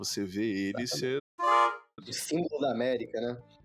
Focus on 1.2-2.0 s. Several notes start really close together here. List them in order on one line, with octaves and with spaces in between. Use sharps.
F4 D5 G#4 A#4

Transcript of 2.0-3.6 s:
O símbolo da América, né?